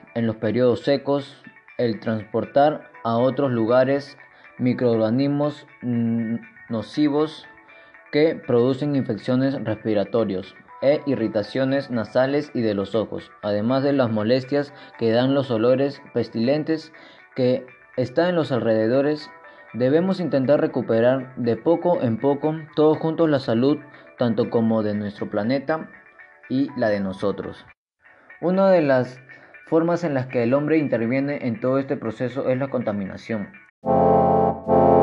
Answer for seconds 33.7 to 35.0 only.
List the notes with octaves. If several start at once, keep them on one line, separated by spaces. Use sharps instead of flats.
F2 C#3 F3 A3 C4
F2 C#3 F3 A3 C4